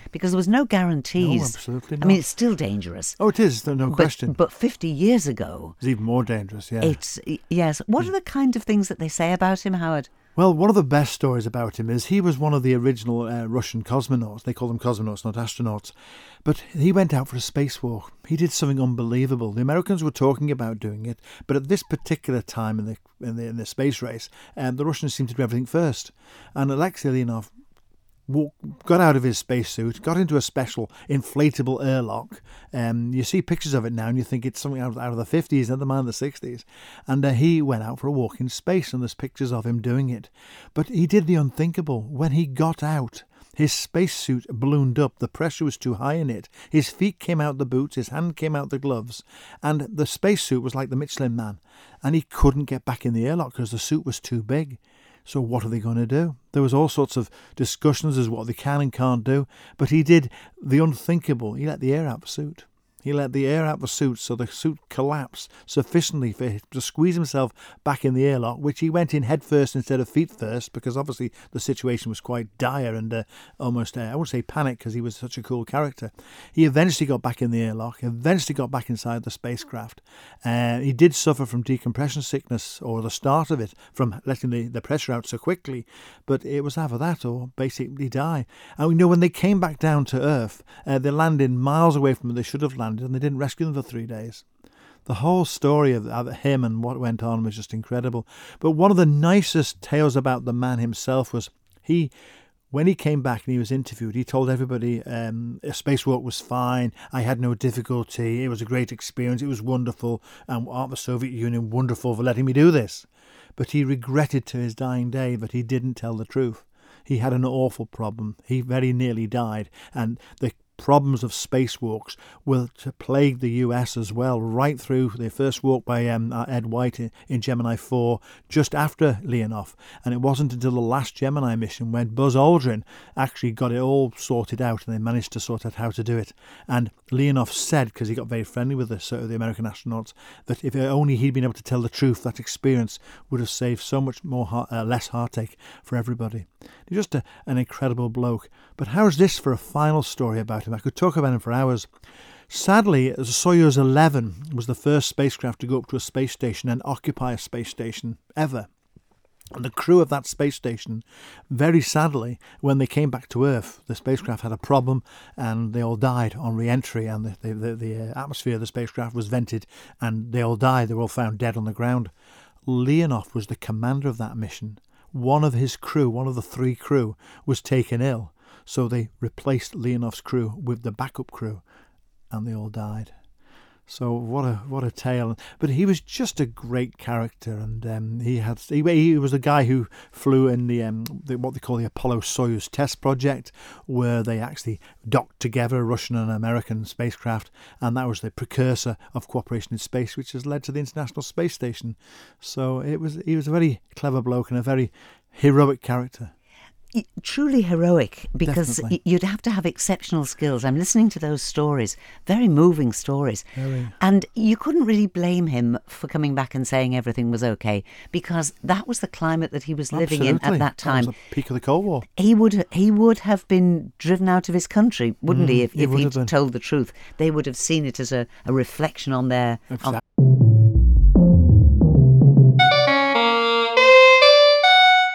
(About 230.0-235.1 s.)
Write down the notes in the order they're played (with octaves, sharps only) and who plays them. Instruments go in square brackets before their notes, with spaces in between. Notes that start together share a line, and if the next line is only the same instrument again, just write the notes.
[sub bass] C3
A2
A#1
F#1
F3
E2
G#2
C#2
D#3
C3
C#3
C3
[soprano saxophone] F#5
D5
C#4
A#3
C5
D5
F#5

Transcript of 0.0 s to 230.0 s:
because there was no guarantees. No, absolutely I mean, it's still dangerous. Oh, it is, no question. But 50 years ago, it's even more dangerous, yeah. it's yes. What hmm. are the kind of things that they say about him, Howard? Well, one of the best stories about him is he was one of the original uh, Russian cosmonauts. They call them cosmonauts, not astronauts. But he went out for a spacewalk. He did something unbelievable. The Americans were talking about doing it, but at this particular time in the in the, in the space race, um, the Russians seemed to do everything first. And Alexei Leonov got out of his spacesuit, got into a special inflatable airlock. Um, you see pictures of it now, and you think it's something out of, out of the 50s, never mind the 60s. And uh, he went out for a walk in space, and there's pictures of him doing it. But he did the unthinkable. When he got out, his spacesuit ballooned up. The pressure was too high in it. His feet came out the boots, his hand came out the gloves, and the spacesuit was like the Michelin man. And he couldn't get back in the airlock because the suit was too big. So what are they going to do? There was all sorts of discussions as what they can and can't do, but he did the unthinkable. He let the air out the suit. He let the air out the suit so the suit collapsed sufficiently for him to squeeze himself back in the airlock, which he went in head first instead of feet first because obviously the situation was quite dire and uh, almost, uh, I wouldn't say panic because he was such a cool character. He eventually got back in the airlock, eventually got back inside the spacecraft. Uh, he did suffer from decompression sickness or the start of it from letting the, the pressure out so quickly, but it was either that or basically die. And we know when they came back down to Earth, uh, they landed miles away from where they should have landed and they didn't rescue them for three days. The whole story of of him and what went on was just incredible. But one of the nicest tales about the man himself was he when he came back and he was interviewed, he told everybody um, a spacewalk was fine. I had no difficulty. It was a great experience. It was wonderful. And aren't the Soviet Union wonderful for letting me do this? But he regretted to his dying day that he didn't tell the truth. He had an awful problem. He very nearly died. And the problems of spacewalks were to plague the US as well, right through the first walk by um, uh, Ed White in, in Gemini 4, just after Leonov. And it wasn't until the last Gemini mission when Buzz Aldrin actually got it all sorted out and they managed to sort out how to do it. And Leonov said, because he got very friendly with the, the American astronauts, that if only he'd been able to tell the truth, that experience would have saved so much more heart, uh, less heartache for everybody. He's just a, an incredible bloke. But how's this for a final story about him? I could talk about him for hours. Sadly, Soyuz 11 was the first spacecraft to go up to a space station and occupy a space station ever. And the crew of that space station, very sadly, when they came back to Earth, the spacecraft had a problem and they all died on re entry. And the, the, the, the uh, atmosphere of the spacecraft was vented and they all died. They were all found dead on the ground. Leonov was the commander of that mission. One of his crew, one of the three crew, was taken ill. So they replaced Leonov's crew with the backup crew and they all died. So what a what a tale! But he was just a great character, and um, he had he, he was the guy who flew in the, um, the what they call the Apollo Soyuz test project, where they actually docked together Russian and American spacecraft, and that was the precursor of cooperation in space, which has led to the International Space Station. So it was he was a very clever bloke and a very heroic character. Truly heroic because Definitely. you'd have to have exceptional skills. I'm listening to those stories, very moving stories. And you couldn't really blame him for coming back and saying everything was okay because that was the climate that he was living in at that time. was the peak of the Cold War. he would he would have been driven out of his country, wouldn't he? If, Mm, he if he'd been. told the truth, they would have seen it as a, a reflection on their on,